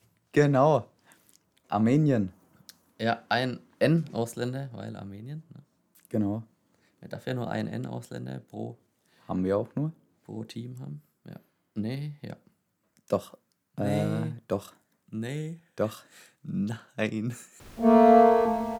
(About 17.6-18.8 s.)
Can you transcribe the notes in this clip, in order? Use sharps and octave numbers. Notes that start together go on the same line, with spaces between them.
A3 A#3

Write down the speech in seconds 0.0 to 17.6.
Genau. Armenien. Ja, ein N-Ausländer, weil Armenien. Ne? Genau. Man darf ja nur einen N-Ausländer pro, Haben wir auch nur? pro Team haben. Ja. Nee, ja. Doch. Äh, Nee. doch. Nee. Doch. Nein.